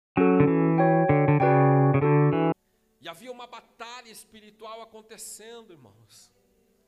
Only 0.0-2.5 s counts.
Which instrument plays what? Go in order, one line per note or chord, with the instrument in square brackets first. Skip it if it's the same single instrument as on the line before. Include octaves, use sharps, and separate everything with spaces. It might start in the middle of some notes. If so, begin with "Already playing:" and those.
[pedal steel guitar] F#3 [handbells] C#4 F#4 A4
[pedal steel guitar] D3
E3
[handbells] F#4 C#5 G5
[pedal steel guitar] D3
D3
[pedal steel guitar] C#3 [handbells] F#4 B4 D5 G5
[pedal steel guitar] C#3
[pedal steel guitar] D3 [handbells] D4 F#4 A4
[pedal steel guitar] E3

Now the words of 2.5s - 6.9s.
e havia uma batalha espiritual acontecendo, irmãos.